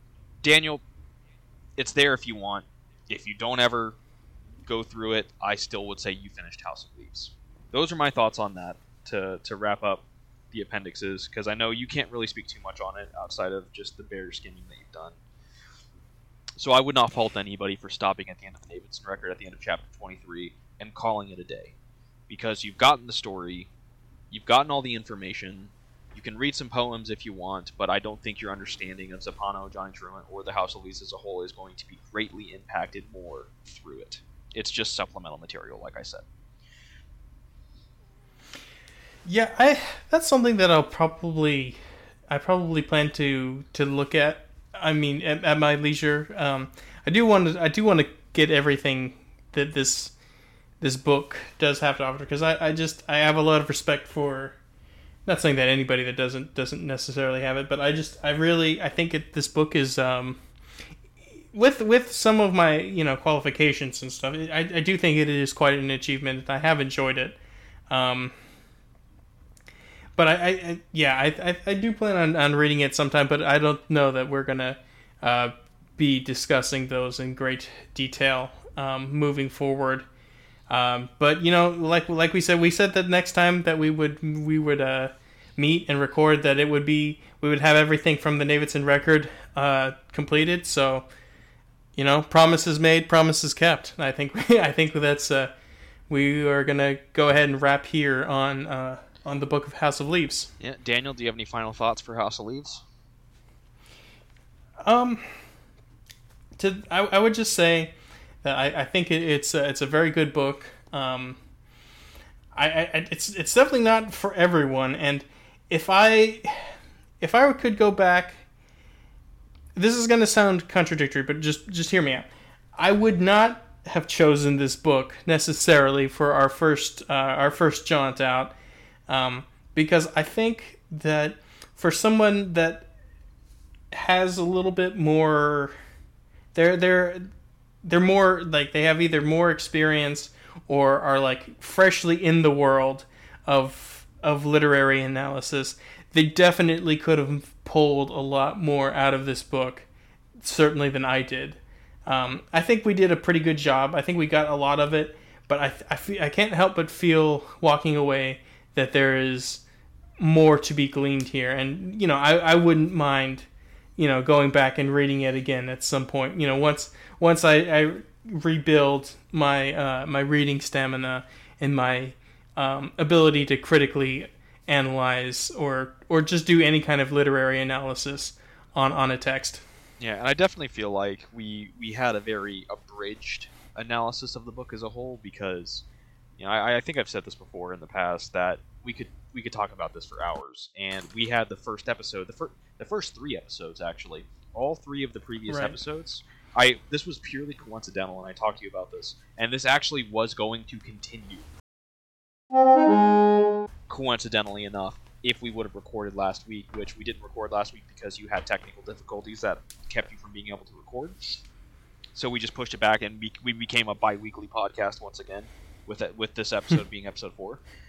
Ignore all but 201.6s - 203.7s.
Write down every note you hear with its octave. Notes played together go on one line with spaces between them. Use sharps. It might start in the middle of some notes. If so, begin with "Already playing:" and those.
C4
C4
D#4
G#3